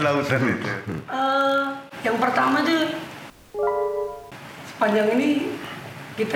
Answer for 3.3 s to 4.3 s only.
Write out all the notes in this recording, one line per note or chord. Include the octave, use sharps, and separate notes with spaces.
G#4 A4 D5 F5 B5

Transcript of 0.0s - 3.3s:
lautan itu? Eh, yang pertama tuh